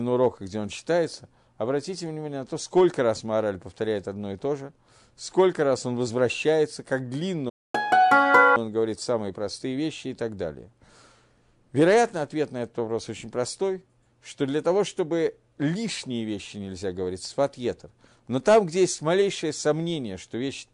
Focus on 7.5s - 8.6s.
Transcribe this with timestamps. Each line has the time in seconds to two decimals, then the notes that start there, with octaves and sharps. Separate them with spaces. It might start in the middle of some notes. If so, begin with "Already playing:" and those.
7.74 G#5
7.92 F#5
8.11 C#4
8.34 B4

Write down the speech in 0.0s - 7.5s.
на уроках, где он читается, обратите внимание на то, сколько раз мораль повторяет одно и то же, сколько раз он возвращается, как длинно